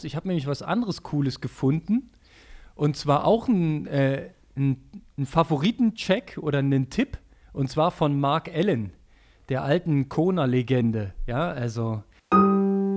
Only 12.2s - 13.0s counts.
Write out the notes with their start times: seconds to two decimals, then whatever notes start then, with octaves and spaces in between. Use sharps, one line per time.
12.32 G3 D#6